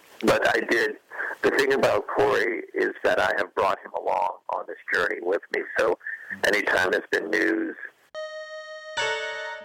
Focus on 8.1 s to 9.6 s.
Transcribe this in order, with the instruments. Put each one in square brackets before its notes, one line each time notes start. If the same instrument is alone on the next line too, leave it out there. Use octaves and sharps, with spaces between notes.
[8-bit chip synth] D#5
[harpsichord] A4 C#5 D5 [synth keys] A#5 F#6 A6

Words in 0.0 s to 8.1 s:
but I did. The thing about Cory is that I have brought him along on this journey with me. So anytime there's been news